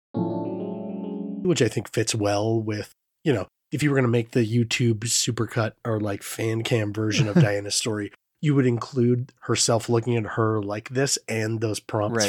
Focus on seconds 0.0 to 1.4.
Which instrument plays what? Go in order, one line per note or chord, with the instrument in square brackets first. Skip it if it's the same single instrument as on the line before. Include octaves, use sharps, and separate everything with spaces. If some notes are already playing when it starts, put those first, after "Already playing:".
[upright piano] A2 F3 A3 [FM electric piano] C#4
[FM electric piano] D4
F#3
G#3
F#3
F#3
G#3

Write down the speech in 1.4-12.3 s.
which I think fits well with you know if you were going to make the YouTube supercut or like fan cam version of Diana's story, you would include herself looking at her like this and those prompts right.